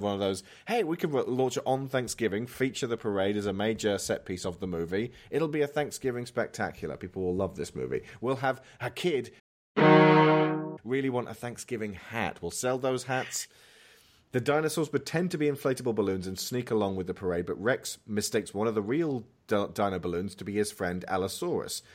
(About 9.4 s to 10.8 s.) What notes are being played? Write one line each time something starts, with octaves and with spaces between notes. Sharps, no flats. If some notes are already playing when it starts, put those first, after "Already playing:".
D#3 F#3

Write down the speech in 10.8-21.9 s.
really want a Thanksgiving hat. We'll sell those hats. The dinosaurs pretend to be inflatable balloons and sneak along with the parade, but Rex mistakes one of the real di- dino balloons to be his friend Allosaurus.